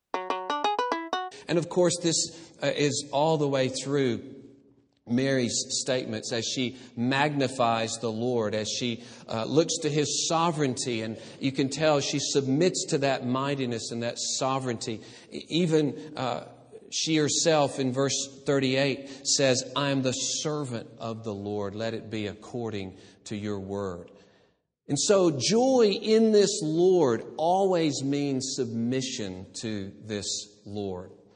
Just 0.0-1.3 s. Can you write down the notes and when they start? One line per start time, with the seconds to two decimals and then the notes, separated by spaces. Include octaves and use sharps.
0.14 F#3
0.30 F#3
0.50 D4
0.64 G#4
0.79 B4
0.92 E4
1.13 F#4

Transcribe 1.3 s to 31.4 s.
And of course, this uh, is all the way through Mary's statements as she magnifies the Lord, as she uh, looks to His sovereignty. And you can tell she submits to that mightiness and that sovereignty. Even uh, she herself in verse 38 says, I am the servant of the Lord. Let it be according to your word. And so, joy in this Lord always means submission to this Lord.